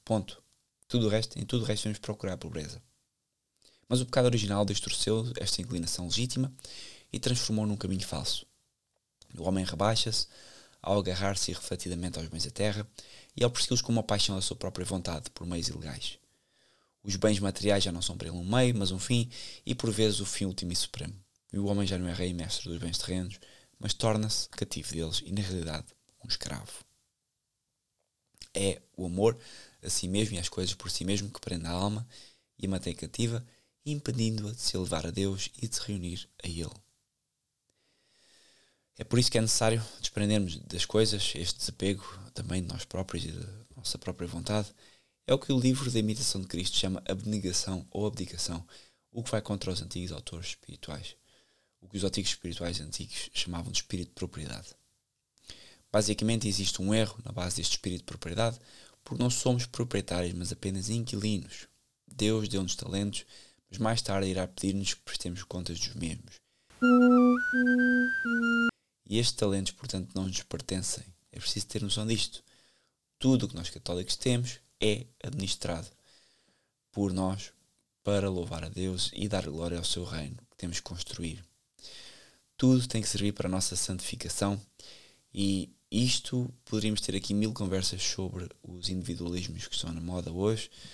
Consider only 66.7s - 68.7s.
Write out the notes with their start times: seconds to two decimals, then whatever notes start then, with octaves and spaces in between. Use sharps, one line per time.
66.82 B3 F6
66.91 E6
67.00 F6
67.10 E6
67.18 D6
67.37 F#6
67.54 B3 G6
67.66 G6
67.78 G6
68.25 A#3 F6
68.34 F#6
68.42 F6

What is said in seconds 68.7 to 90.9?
E estes talentos, portanto, não nos pertencem. É preciso ter noção disto. Tudo o que nós católicos temos é administrado por nós para louvar a Deus e dar glória ao seu reino que temos que construir. Tudo tem que servir para a nossa santificação e isto poderíamos ter aqui mil conversas sobre os individualismos que estão na moda hoje,